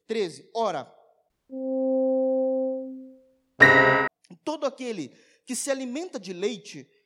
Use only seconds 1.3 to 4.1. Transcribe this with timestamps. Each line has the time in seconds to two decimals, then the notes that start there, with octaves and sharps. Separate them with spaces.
1.52 C4
3.60 C#2 C3 A#6 B6